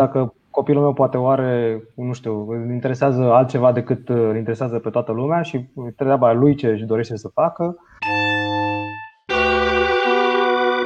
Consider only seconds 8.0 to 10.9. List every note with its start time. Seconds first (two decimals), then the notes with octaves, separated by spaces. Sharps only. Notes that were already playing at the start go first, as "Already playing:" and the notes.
8.03 G#2 A5
9.30 D2 F#4 G4 B4 D6
10.06 B3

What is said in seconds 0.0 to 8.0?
dacă copilul meu poate oare, nu știu, îl interesează altceva decât uh, îl interesează pe toată lumea și treaba lui ce își dorește să facă.